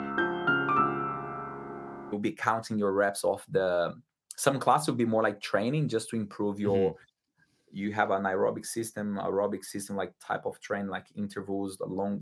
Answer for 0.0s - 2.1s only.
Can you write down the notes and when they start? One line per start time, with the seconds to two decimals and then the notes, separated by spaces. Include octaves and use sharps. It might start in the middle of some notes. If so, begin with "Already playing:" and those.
Already playing: C#2 E6
0.18 F3 G6
0.47 C#3 F6
0.69 D6
0.76 C#2 E6